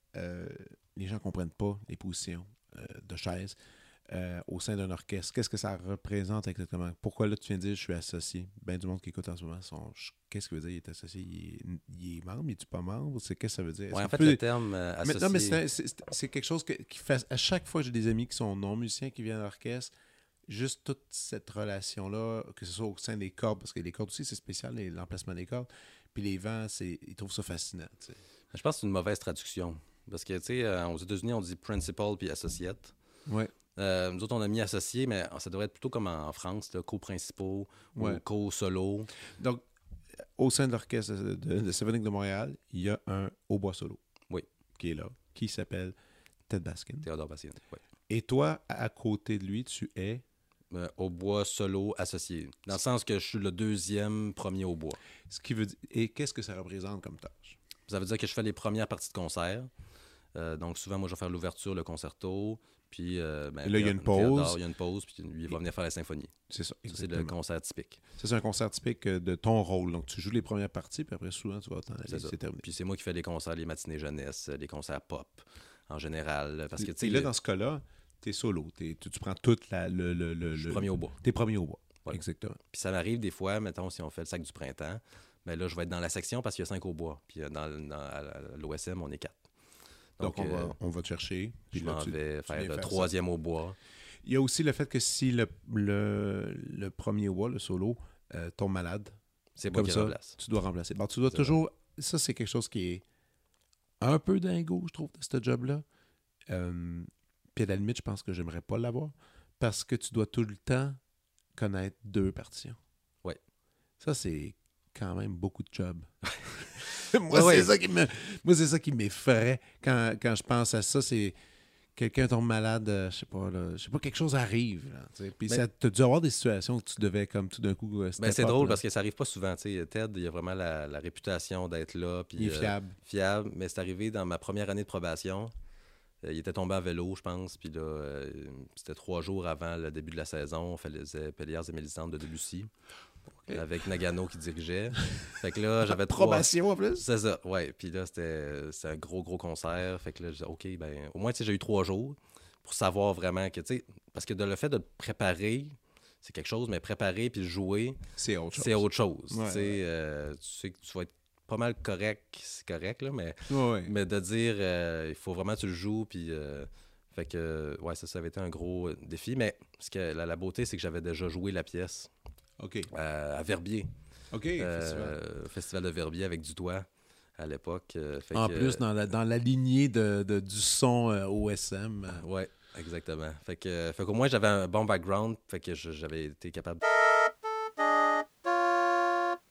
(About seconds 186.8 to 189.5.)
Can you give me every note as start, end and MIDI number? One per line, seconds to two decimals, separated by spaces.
186.82 187.27 69
186.82 187.27 70
186.82 187.27 75
186.82 187.27 76
187.44 187.67 69
187.78 188.20 62
187.78 188.20 68
187.78 188.20 75
188.45 189.33 65
188.45 189.33 73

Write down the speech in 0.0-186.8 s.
euh, les gens ne comprennent pas les positions euh, de chaise euh, au sein d'un orchestre. Qu'est-ce que ça représente exactement? Pourquoi là, tu viens de dire je suis associé? Ben du monde qui écoute en ce moment, sont, qu'est-ce que veut dire il est associé? Il est, il est membre? Il est pas membre? C'est, qu'est-ce que ça veut dire? Ouais, en fait, peut- le terme euh, Mais- associé... non, mais c'est, quelque chose que- qui fait. À chaque fois, j'ai des amis qui sont non-musiciens qui viennent à l'orchestre. Juste toute cette relation-là, que ce soit au sein des cordes, parce que les cordes aussi, c'est spécial, l'emplacement des cordes. Puis les vents, c'est, ils trouvent ça fascinant. Je pense que c'est une mauvaise traduction. Parce que, tu sais, euh, aux États-Unis, on dit principal puis associate. Ouais. Euh, nous autres, on a mis associé, mais ça devrait être plutôt comme en France, co-principaux Ouais. ou co-solo. Donc, au sein de l'orchestre de, de, de Symphonique de Montréal, il y a un hautbois solo. Oui. Qui est là, qui s'appelle Ted Baskin. Théodore. Ouais. Et toi, à côté de lui, tu es? Euh, au bois solo associé. Dans le sens que je suis le deuxième premier au bois. Ce qui veut dire. Et qu'est-ce que ça représente comme tâche? Ça veut dire que je fais les premières parties de concert. Euh, donc souvent, moi, je vais faire l'ouverture, le concerto. Puis, euh, ben, là, il y a une pause. Il y a une pause, puis il va venir faire la symphonie. C'est ça. Ça, c'est le concert typique. C'est un concert typique euh, de ton rôle. Donc, tu joues les premières parties, puis après, souvent, tu vas t'en aller. Terminé. Puis c'est moi qui fais les concerts, les matinées jeunesse, les concerts pop en général. Parce que, tu là, le- dans ce cas-là, T'es solo. T'es- tu, tu prends toute la. Le, le, le, Je suis le- premier au bois. T'es premier au bois. Voilà. Exactement. Puis ça m'arrive des fois, mettons, si on fait le sac du printemps, ben là, je vais être dans la section parce qu'il y a cinq au bois. Puis euh, dans, dans- à l'OSM, on est quatre. Donc, on, euh, va, on va te chercher. puis je là, m'en vais faire le troisième au bois. Il y a aussi le fait que si le, le, le premier bois, le solo, euh, tombe malade, C'est comme qui ça, remplace. tu dois remplacer. Bon, tu dois toujours. Ça, c'est quelque chose qui est un peu dingo, je trouve, de ce job-là. Euh, puis à la limite, je pense que j'aimerais pas l'avoir parce que tu dois tout le temps connaître deux partitions. Ouais. Ça, c'est quand même beaucoup de job. moi, Ouais, c'est ouais. ça qui me, moi, c'est ça qui m'effraie quand, quand je pense à ça. C'est quelqu'un tombe malade, euh, je sais pas, là, je sais pas, quelque chose arrive. Là. Puis Ben- ça, t'as dû avoir des situations où tu devais, comme tout d'un coup, euh, Ben, c'est drôle parce que ça arrive pas souvent. Ted, il a vraiment la, la réputation d'être là. Puis, Il est euh, fiable. fiable. Mais c'est arrivé dans ma première année de probation. Il était tombé à vélo, je pense. Puis là, c'était trois jours avant le début de la saison. On faisait Pellières et Mélisande de Debussy. Avec Nagano qui dirigeait. fait que là, j'avais trois. Probation en plus. C'est ça, ouais. Puis là, c'était un gros, gros concert. Fait que là, je disais, OK, ben, au moins, tu sais, j'ai eu trois jours pour savoir vraiment que, tu sais, parce que de le fait de te préparer, c'est quelque chose, mais préparer puis jouer, C'est autre chose. c'est autre chose. Ouais, ouais. euh, tu sais que tu vas être pas mal correct, c'est correct, là, mais, Ouais, mais de dire, euh, il faut vraiment que tu le joues, puis. euh, fait que, ouais, ça, ça avait été un gros défi. Mais ce que, la, la beauté, c'est que j'avais déjà joué la pièce OK. euh, à Verbier. OK. Euh, festival. festival de Verbier avec du doigt à l'époque. euh, En que, plus, dans la, dans la lignée de, de- du son euh, OSM. Ouais, exactement. Fait que, fait qu'au moins j'avais un bon background, fait que je- j'avais été capable